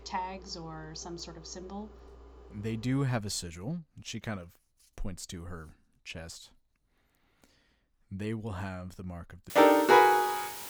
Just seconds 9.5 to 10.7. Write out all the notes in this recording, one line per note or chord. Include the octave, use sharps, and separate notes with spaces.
D4 D#4 G4 A4 A#4
F#4 G#4 A#4 B4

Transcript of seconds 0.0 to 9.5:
tags or some sort of symbol? They do have a sigil. She kind of points to her chest. They will have the mark of the